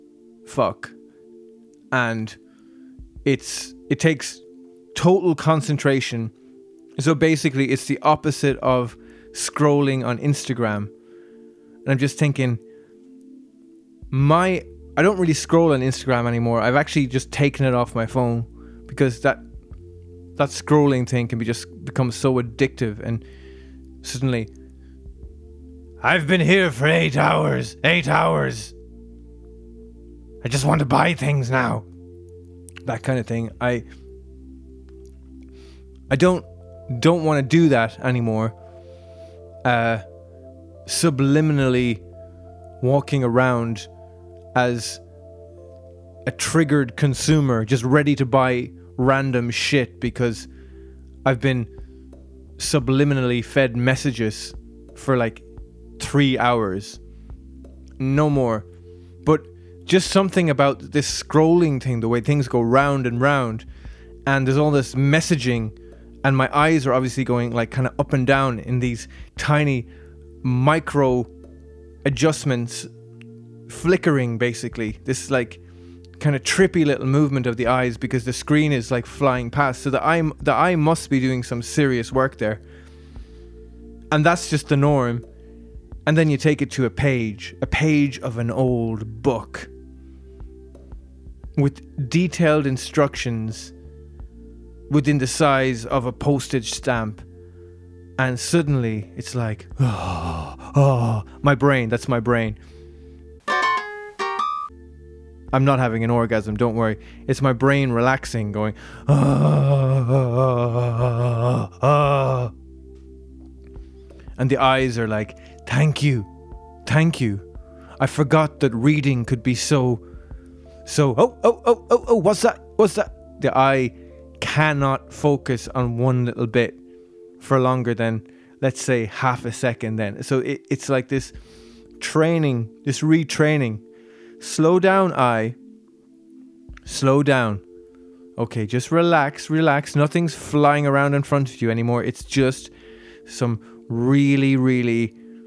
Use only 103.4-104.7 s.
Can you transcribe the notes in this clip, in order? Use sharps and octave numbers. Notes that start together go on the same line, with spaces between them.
F#4 C5 D5
A4 F#5 C6 C#6
G#4
G4 A#4 C#6
D6 D#6